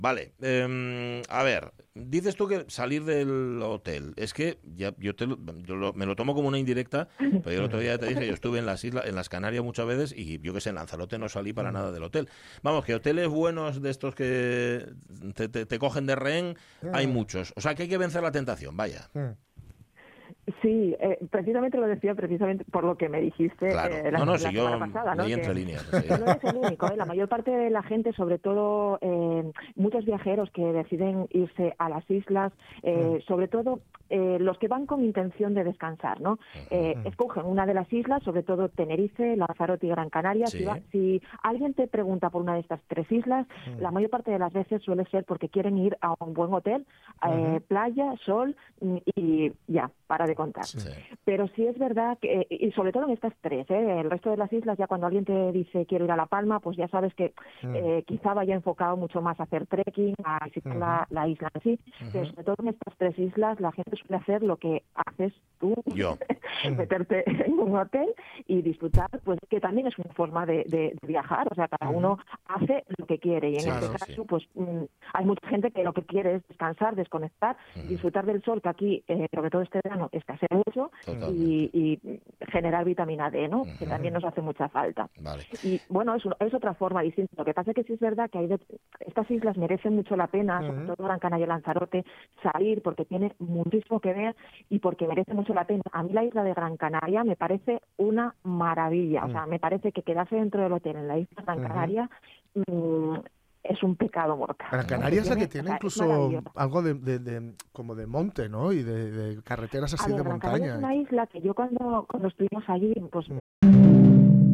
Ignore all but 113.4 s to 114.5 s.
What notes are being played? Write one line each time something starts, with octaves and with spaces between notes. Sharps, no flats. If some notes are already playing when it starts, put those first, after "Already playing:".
G3
C3
D#3
D#3
D3